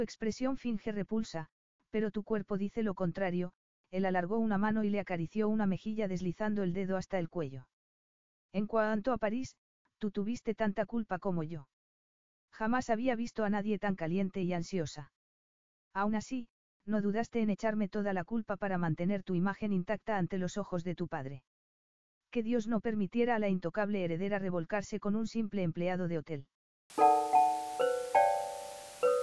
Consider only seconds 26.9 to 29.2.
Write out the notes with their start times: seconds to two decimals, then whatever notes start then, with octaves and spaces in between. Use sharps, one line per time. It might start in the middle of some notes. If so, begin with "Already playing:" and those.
26.98 D#4 A4 A#4 D5 F#5 A5
27.33 F#5 A5
27.80 B4 C5
28.15 C#5 D5 F5 G5 A5
29.03 B4 C#5 D#6